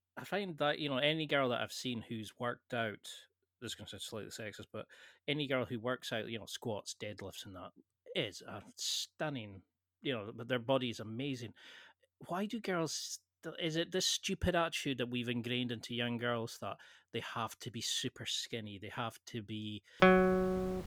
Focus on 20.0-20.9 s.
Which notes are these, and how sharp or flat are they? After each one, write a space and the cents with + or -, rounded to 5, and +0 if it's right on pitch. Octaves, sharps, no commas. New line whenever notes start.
F#3 +5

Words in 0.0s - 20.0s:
I find that you know any girl that I've seen who's worked out, this is going to sound slightly sexist, but any girl who works out, you know, squats, deadlifts, and that is a stunning. You know, but their body is amazing. Why do girls is it this stupid attitude that we've ingrained into young girls that they have to be super skinny they have to be